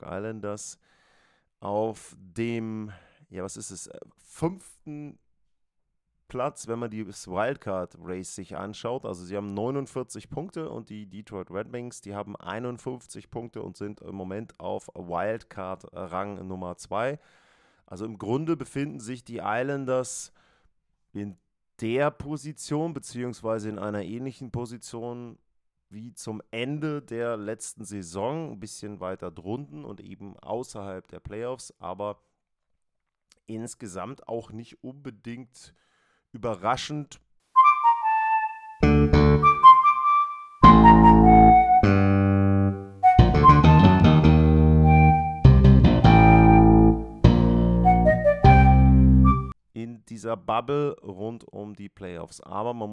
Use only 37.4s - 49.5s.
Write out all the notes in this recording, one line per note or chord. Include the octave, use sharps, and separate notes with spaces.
C6
D6
A#5
A5
D2 D3
D2 D3
D6
C6
D6
D6
A1 A2 C6
A#5
A#5
F#5
G2
F#5
A#1 A#2
D2 D3
C6
D2 D3
D#2 D#3 A5
F#2 F#3
D#2 D#3
D#2 D#3
G5
C2 C3
C2 C3
A#1 A#2
A1 A2 G5
A#1 A#2
F#5
D#5
D5
C2 C3 G5
D6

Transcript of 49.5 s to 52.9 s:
in dieser Bubble rund um die Playoffs. Aber man